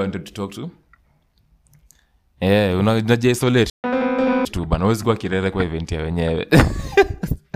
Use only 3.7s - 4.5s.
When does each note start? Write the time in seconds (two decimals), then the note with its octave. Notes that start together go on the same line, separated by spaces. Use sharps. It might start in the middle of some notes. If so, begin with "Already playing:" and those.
3.84 B3
3.93 C4
4.01 B3
4.19 C4
4.27 B3